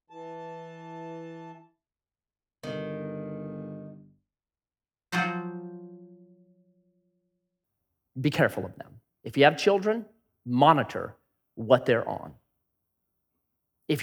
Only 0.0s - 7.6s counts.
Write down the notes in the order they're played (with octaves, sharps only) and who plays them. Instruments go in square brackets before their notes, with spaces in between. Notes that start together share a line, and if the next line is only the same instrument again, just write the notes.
[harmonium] E3 A5
[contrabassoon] G1 [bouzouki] D#3
[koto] F3 F#3 F4 F#4 C5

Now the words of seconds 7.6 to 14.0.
Be careful of them. If you have children, monitor what they're on. If